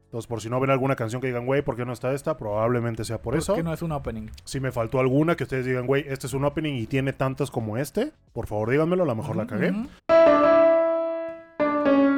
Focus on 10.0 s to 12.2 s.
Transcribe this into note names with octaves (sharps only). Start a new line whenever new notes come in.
E4
D4
E4
D4
C#4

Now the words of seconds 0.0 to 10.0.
Entonces, por si no ven alguna canción que digan, güey, ¿por qué no está esta? Probablemente sea por eso. Que no es un opening. Si me faltó alguna que ustedes digan, güey, este es un opening y tiene tantas como este, por favor díganmelo, a lo mejor la cagué. ujú.